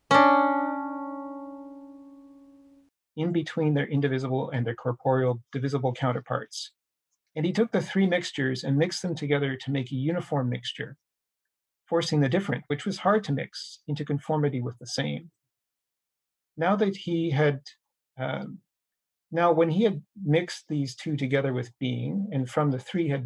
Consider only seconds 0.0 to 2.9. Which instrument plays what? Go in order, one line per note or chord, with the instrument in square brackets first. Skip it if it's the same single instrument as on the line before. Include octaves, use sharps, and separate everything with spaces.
[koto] C#4 D4